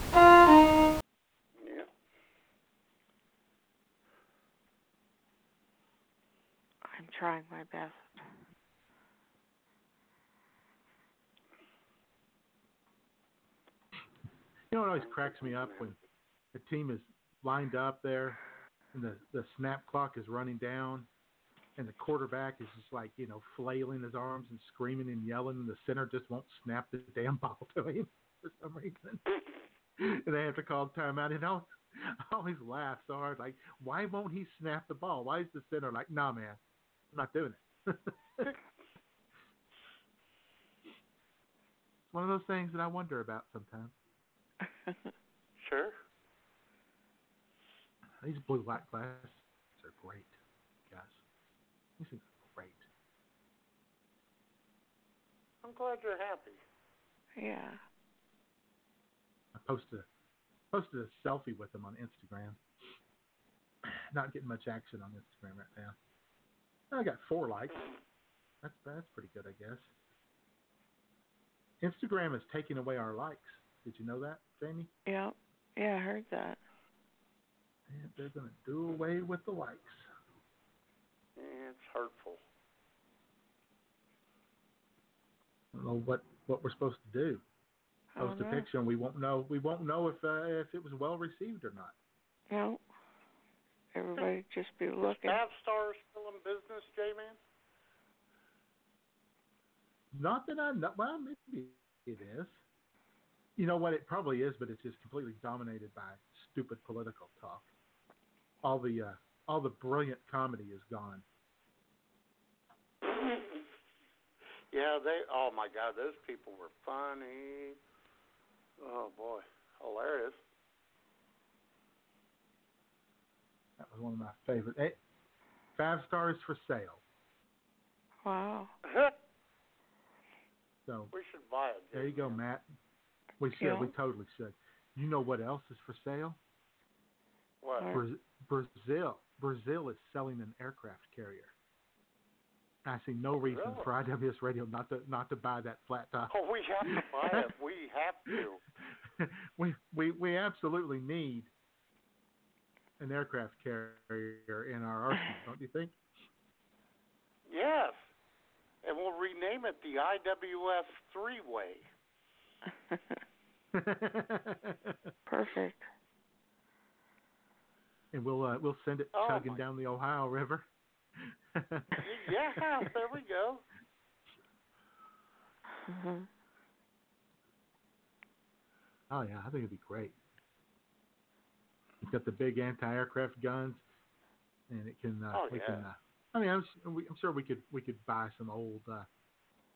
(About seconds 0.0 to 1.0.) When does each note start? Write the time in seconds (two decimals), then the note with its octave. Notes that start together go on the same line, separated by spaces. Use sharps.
0.14 F4
0.49 D#4